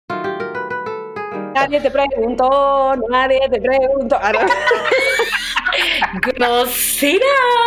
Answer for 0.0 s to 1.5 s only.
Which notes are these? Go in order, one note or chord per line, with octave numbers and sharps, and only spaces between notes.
D#3 F#3 A3 F4
G4
A#4
B4
B4
A4
G#4
D#3 G3 A#3